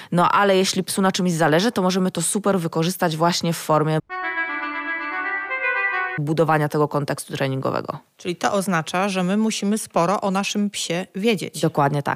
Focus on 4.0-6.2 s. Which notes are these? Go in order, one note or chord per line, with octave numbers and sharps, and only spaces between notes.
F#4
E4
E4
D4
D4
E4
E4
D4
F#4
G4
C5
B4
G4
F#4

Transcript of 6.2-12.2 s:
budowania tego kontekstu treningowego. Czyli to oznacza, że my musimy sporo o naszym psie wiedzieć. Dokładnie tak.